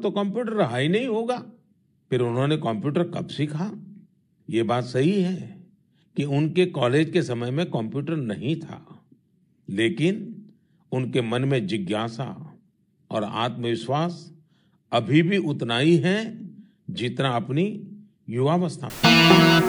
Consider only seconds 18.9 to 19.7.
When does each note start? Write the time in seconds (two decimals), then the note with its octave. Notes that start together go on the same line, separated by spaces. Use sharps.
19.04 E3 A#3
19.30 F#3